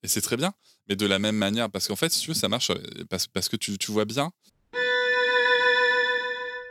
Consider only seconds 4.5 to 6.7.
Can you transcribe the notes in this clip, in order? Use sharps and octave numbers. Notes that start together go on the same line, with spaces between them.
B4 A6